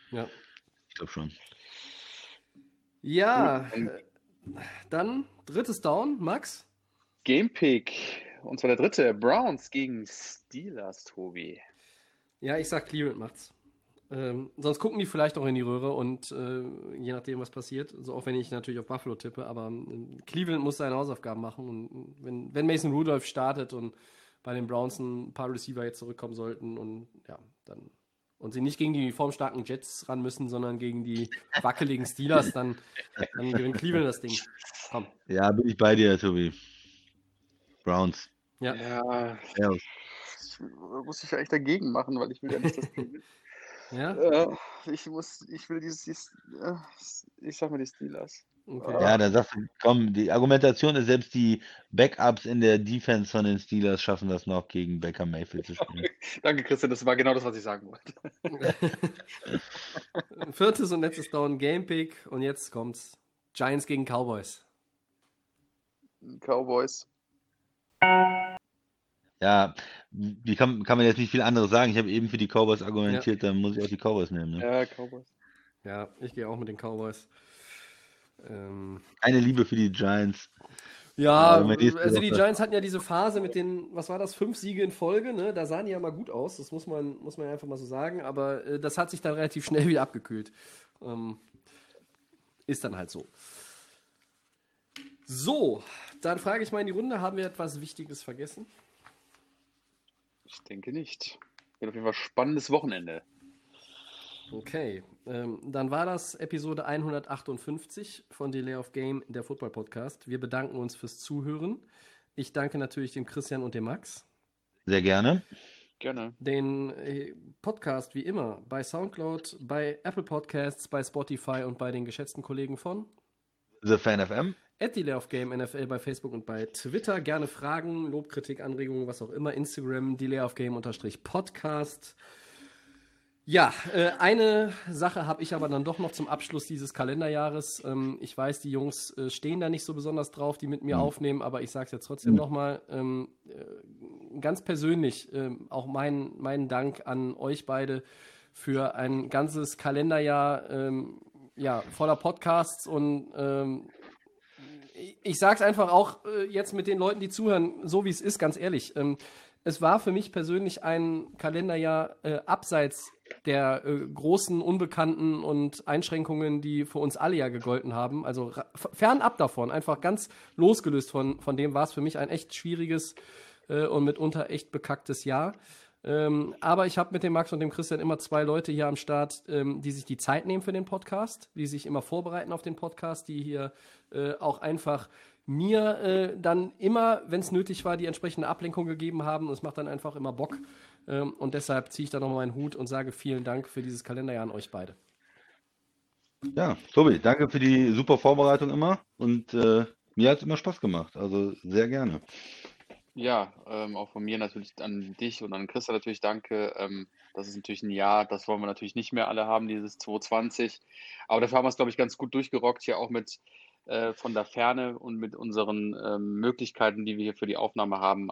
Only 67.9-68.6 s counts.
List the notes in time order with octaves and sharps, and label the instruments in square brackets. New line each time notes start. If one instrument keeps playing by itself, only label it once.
[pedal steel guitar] F#3 F#5 A#5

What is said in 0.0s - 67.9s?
Ja. Ich glaube schon. Ja, äh, dann drittes Down, Max. Gamepick, und zwar der dritte, Browns gegen Steelers, Tobi. Ja, ich sag Cleveland macht's. Ähm, sonst gucken die vielleicht auch in die Röhre und äh, je nachdem, was passiert, so auch wenn ich natürlich auf Buffalo tippe, aber ähm, Cleveland muss seine Hausaufgaben machen und wenn, wenn Mason Rudolph startet und bei den Browns ein paar Receiver jetzt zurückkommen sollten und ja, dann und sie nicht gegen die formstarken Jets ran müssen, sondern gegen die wackeligen Steelers, dann, dann gewinnt Cleveland das Ding. Komm. Ja, bin ich bei dir, Tobi. Browns. Ja. Ja, Ja. das muss ich ja echt dagegen machen, weil ich will ja nicht, die Ja? Äh, ich muss, ich will dieses, dieses äh, ich sag mal die Steelers. Okay. Ja, da sagst du, komm, die Argumentation ist, selbst die Backups in der Defense von den Steelers schaffen das noch gegen Baker Mayfield zu spielen. Danke, Christian, das war genau das, was ich sagen wollte. Viertes und letztes Down, Game Pick und jetzt kommt's. Giants gegen Cowboys. Cowboys.